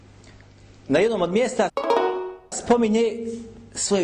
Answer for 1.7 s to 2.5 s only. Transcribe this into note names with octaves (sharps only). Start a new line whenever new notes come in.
C#5
E4
A#4
F#4